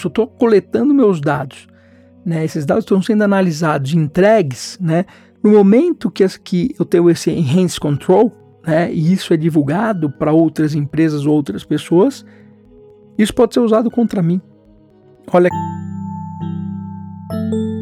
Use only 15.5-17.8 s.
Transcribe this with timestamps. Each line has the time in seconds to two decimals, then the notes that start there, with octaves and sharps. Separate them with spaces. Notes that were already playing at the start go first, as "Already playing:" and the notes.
15.51 G2 E3 G3 A5
16.41 G2 E3 G3
17.30 G2 F3 A3 E5
17.52 A4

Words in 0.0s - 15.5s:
se eu estou coletando meus dados, né, esses dados estão sendo analisados entregues, né, no momento que, que eu tenho esse enhanced control, né, e isso é divulgado para outras empresas, outras pessoas, isso pode ser usado contra mim. Olha